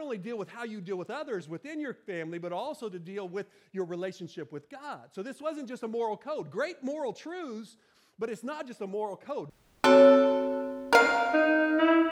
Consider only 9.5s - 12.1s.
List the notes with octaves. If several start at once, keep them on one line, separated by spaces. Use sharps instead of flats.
C4 F#4 A4 C#5
A#4 F5
D#4
E4